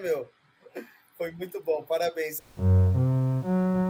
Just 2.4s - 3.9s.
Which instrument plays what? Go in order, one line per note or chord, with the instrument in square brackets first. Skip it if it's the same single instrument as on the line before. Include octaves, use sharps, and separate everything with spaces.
[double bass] F#2
C3
F#3